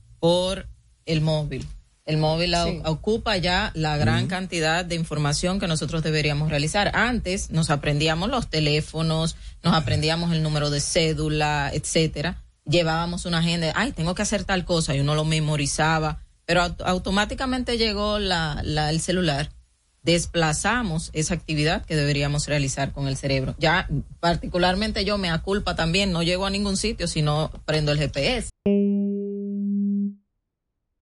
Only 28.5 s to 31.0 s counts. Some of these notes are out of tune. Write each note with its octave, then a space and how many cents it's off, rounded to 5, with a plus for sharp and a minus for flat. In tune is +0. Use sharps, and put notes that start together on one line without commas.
G3 +45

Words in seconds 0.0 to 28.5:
por el móvil. El móvil Sí. ocupa ya la gran cantidad de información que nosotros deberíamos realizar. Antes nos aprendíamos los teléfonos, nos aprendíamos el número de cédula, etcétera. Llevábamos una agenda, ay, tengo que hacer tal cosa y uno lo memorizaba, pero aut- automáticamente llegó la, la- el celular desplazamos esa actividad que deberíamos realizar con el cerebro. Ya particularmente yo me aculpa también, no llego a ningún sitio si no prendo el GPS.